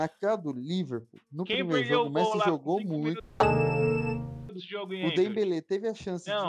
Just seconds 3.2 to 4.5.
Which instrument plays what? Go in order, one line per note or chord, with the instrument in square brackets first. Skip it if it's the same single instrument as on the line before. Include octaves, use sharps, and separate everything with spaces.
[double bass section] D#2 C3 A#3 [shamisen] G#3 D4 G#4 [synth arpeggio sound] A4 E7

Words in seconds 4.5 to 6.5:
O Dembele teve a chance não.